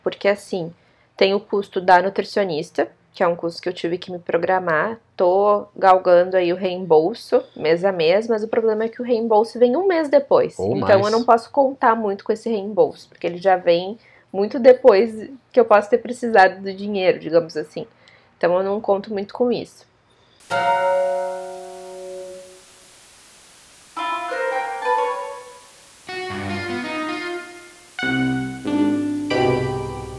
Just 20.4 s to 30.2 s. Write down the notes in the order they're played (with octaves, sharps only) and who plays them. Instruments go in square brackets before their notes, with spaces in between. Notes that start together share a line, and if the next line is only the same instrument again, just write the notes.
[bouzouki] F#3 F5 F#5 A#5
[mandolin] E4 F4
A#4 C5 F6 F#6
A#3 G5
B4 A5
C#5
[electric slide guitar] F#4
G2
F4
B3
D#4
F4
[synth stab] C2 F#5
G#1 D4
C2 G#2 B2 G4 B5 D7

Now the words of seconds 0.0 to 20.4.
Porque assim, tem o custo da nutricionista, que é um custo que eu tive que me programar, tô galgando aí o reembolso mês a mês, mas o problema é que o reembolso vem um mês depois. Ou então mais. eu não posso contar muito com esse reembolso, porque ele já vem muito depois que eu posso ter precisado do dinheiro, digamos assim. Então eu não conto muito com isso.